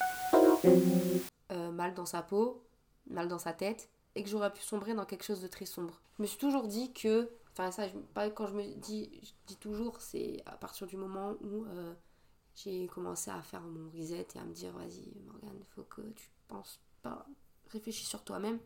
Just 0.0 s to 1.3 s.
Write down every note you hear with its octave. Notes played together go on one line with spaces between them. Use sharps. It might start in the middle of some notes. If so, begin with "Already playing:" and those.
F#5
D#4 E4 F#4 A#4 C5 C#5
F3 F#3 C4